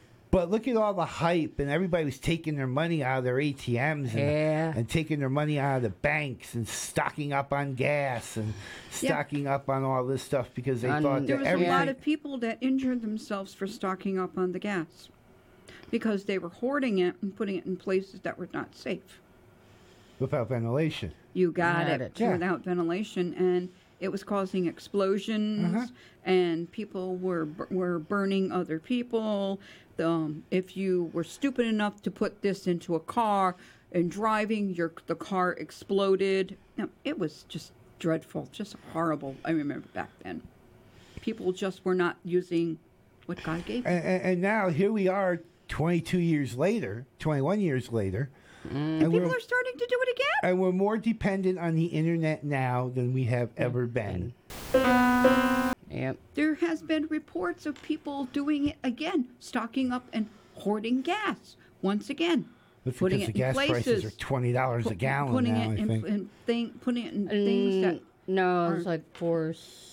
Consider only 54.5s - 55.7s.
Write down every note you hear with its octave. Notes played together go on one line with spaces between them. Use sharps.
C4
B3
C4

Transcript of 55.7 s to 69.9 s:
Yep. There has been reports of people doing it again, stocking up and hoarding gas once again. That's putting because it the gas in places, prices are twenty dollars a pu- gallon putting now. it I in, think. in thing, putting it in things that Mm, no, are- it's like four,